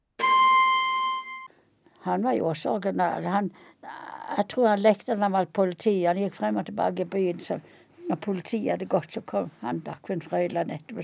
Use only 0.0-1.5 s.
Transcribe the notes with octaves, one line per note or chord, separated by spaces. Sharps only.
C6